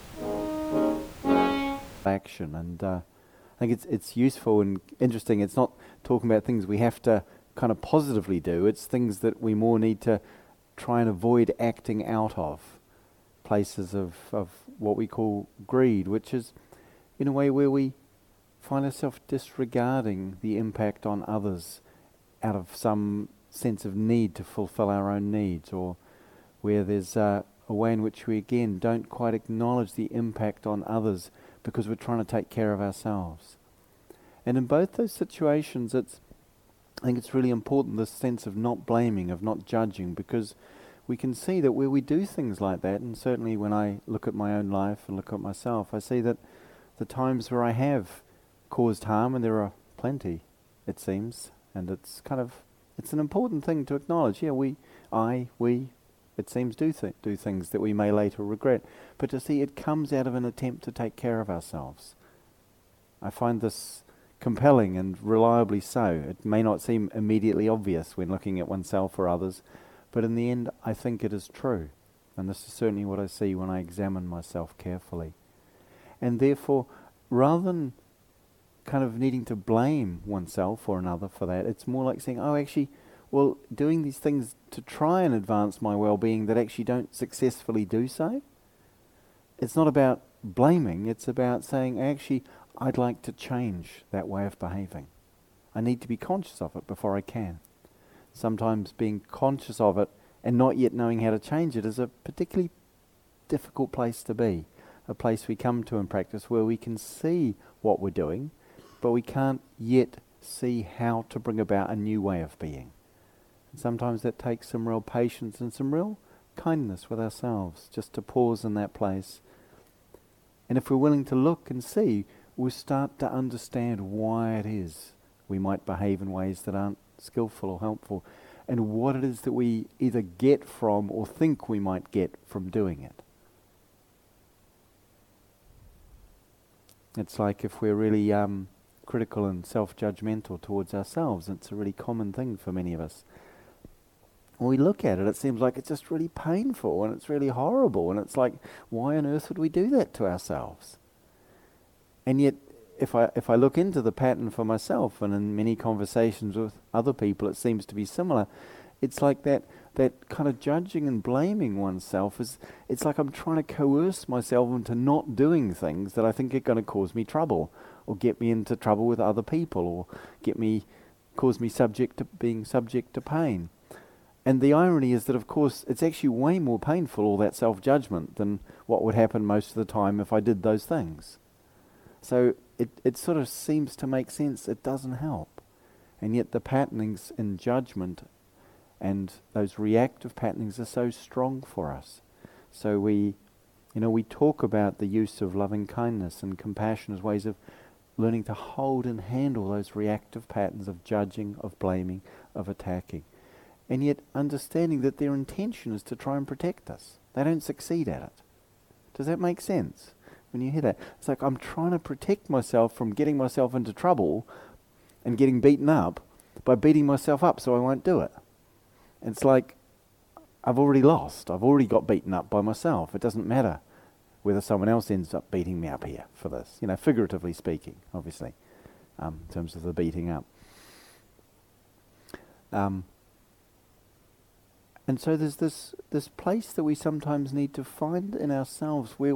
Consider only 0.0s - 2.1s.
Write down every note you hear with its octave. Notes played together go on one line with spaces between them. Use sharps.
A#1 G#2 D#3 G#3 B3 D#4
D#2 D#3 G#3 C#4
F#1 F#2 C#3 G#3 C#4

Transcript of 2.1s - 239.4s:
action. And uh, I think it's it's useful and interesting. It's not talking about things we have to kind of positively do. It's things that we more need to try and avoid acting out of places of, of what we call greed, which is in a way where we find ourselves disregarding the impact on others out of some sense of need to fulfill our own needs, or where there's uh, a way in which we again don't quite acknowledge the impact on others because we're trying to take care of ourselves. And in both those situations, it's I think it's really important this sense of not blaming, of not judging, because we can see that where we do things like that, and certainly when I look at my own life and look at myself, I see that the times where I have caused harm, and there are plenty, it seems, and it's kind of it's an important thing to acknowledge. Yeah, we, I, we, it seems do th- do things that we may later regret, but to see it comes out of an attempt to take care of ourselves. I find this compelling and reliably so. It may not seem immediately obvious when looking at oneself or others, but in the end, I think it is true. And this is certainly what I see when I examine myself carefully. And therefore, rather than kind of needing to blame oneself or another for that, it's more like saying, oh, actually, well, doing these things to try and advance my well being that actually don't successfully do so. It's not about blaming, it's about saying, actually, I'd like to change that way of behaving. I need to be conscious of it before I can sometimes being conscious of it and not yet knowing how to change it is a particularly difficult place to be. A place we come to in practice where we can see what we're doing, but we can't yet see how to bring about a new way of being. And sometimes that takes some real patience and some real kindness with ourselves, just to pause in that place And if we're willing to look and see, we'll start to understand why it is we might behave in ways that aren't skillful or helpful, and what it is that we either get from or think we might get from doing it. It's like if we're really um, critical and self judgmental towards ourselves, it's a really common thing for many of us. When we look at it, it seems like it's just really painful and it's really horrible, and it's like, why on earth would we do that to ourselves? And yet, if I if I look into the pattern for myself, and in many conversations with other people, it seems to be similar. It's like that that kind of judging and blaming oneself is it's like I'm trying to coerce myself into not doing things that I think are going to cause me trouble or get me into trouble with other people or get me cause me subject to being subject to pain. And the irony is that of course it's actually way more painful all that self-judgment than what would happen most of the time if I did those things. So it it sort of seems to make sense it doesn't help. And yet the patternings in judgment and those reactive patternings are so strong for us. So we, you know, we talk about the use of loving kindness and compassion as ways of learning to hold and handle those reactive patterns of judging, of blaming, of attacking. And yet understanding that their intention is to try and protect us. They don't succeed at it. Does that make sense? When you hear that, it's like I'm trying to protect myself from getting myself into trouble and getting beaten up by beating myself up so I won't do it. It's like I've already lost. I've already got beaten up by myself. It doesn't matter whether someone else ends up beating me up here for this. You know, figuratively speaking, obviously, um, in terms of the beating up. Um, and so there's this this place that we sometimes need to find in ourselves where